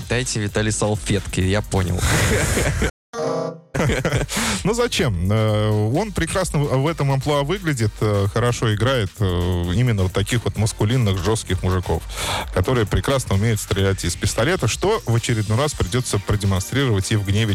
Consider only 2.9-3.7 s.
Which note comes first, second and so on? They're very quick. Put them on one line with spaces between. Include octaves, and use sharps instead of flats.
A#3 D#3 C3 E3